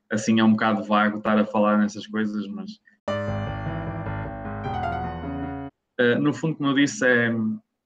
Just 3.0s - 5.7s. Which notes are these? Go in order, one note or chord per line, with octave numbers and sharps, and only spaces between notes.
G#2 D5
G#1
G#1
E3
G#1
G#1
G#1
G#2
E1 G5
F#5
F3 F5
F#5
E2
C#3
C#3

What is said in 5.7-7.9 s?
uh, no fundo, como eu disse, é,